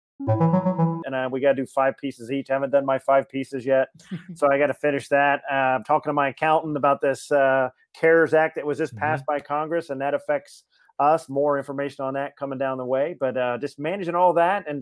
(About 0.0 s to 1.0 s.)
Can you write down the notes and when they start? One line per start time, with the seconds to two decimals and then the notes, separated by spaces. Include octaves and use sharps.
0.20 C#4
0.27 A2 E4
0.40 E3
0.53 F#3
0.65 F#3
0.78 E3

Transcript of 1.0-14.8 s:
and uh, we got to do five pieces each. I haven't done my five pieces yet, so I got to finish that. Uh, I'm talking to my accountant about this uh, CARES Act that was just mm-hmm. passed by Congress, and that affects us. More information on that coming down the way, but uh, just managing all that and